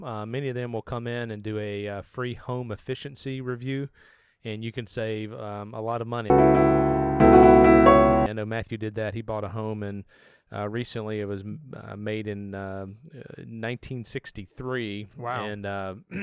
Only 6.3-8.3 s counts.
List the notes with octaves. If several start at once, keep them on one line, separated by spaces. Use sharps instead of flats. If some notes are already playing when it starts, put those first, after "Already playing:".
Already playing: C#2 C#3 F#3 F#4 A4 B4
E4
E4
C#2 B2 F#3 B3 E4 A4
F#4
E4
E4
C#5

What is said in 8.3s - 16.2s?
I know Matthew did that. He bought a home, and uh, recently it was uh, made in uh, 1963. Wow! And uh,